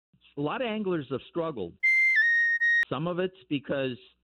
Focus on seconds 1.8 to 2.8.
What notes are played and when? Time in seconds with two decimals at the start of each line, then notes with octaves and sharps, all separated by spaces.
1.83 C7
2.16 A6
2.22 A#6
2.60 A#6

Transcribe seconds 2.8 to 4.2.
Some of it's because